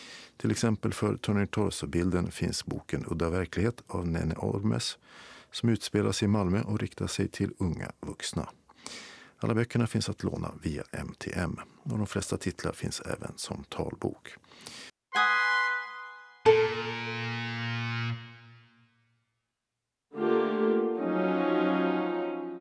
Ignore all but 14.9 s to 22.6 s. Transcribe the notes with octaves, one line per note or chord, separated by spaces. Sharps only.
B4 F#5 G#5 C6 D#6
A#2 A4
D3 A3 A#3 F4 G4
F3 F#3 C#4 D#4